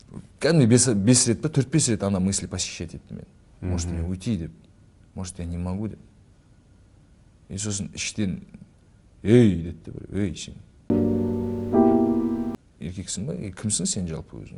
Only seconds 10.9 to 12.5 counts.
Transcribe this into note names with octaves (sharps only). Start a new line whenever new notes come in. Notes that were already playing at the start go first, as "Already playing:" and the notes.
Already playing: G2 F#3 A#3 D4
B2 A#3 E4 G4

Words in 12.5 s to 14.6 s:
Еркексің ба кімсің сен жалпы өзің?